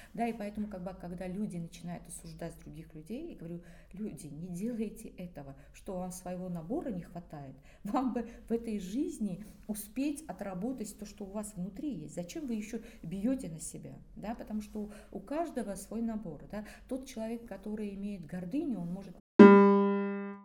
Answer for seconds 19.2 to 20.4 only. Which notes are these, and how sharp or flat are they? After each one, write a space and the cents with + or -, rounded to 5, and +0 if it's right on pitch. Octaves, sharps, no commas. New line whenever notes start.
G3 +30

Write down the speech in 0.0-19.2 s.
да, и поэтому, как бы, когда люди начинают осуждать других людей, я говорю, люди, не делайте этого, что вам своего набора не хватает, вам бы в этой жизни успеть отработать то, что у вас внутри есть, зачем вы еще бьете на себя, да, потому что у, у каждого свой набор, да, тот человек, который имеет гордыню, он может